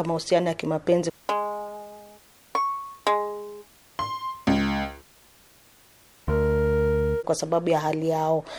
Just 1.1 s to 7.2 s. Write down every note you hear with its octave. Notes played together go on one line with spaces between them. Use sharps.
G#3
C#6
G#3
C6
C#2
D2 A#4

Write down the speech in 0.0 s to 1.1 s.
mahusiano ya kimapenzi